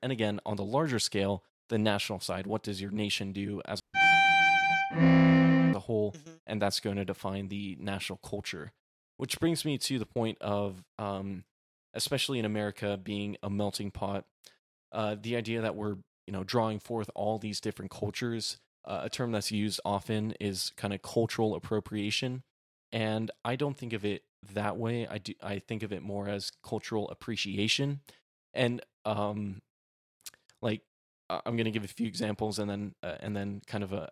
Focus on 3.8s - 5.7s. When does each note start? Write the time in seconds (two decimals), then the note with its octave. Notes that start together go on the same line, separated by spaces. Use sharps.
3.97 G5
4.93 E3 C4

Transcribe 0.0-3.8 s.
And again on the larger scale the national side what does your nation do as